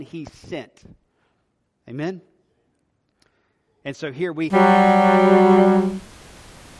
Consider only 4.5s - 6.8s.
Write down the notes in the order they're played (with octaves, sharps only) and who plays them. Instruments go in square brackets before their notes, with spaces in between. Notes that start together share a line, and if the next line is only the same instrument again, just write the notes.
[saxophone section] F#3 G3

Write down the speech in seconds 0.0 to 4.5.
he sent. Amen? And so here we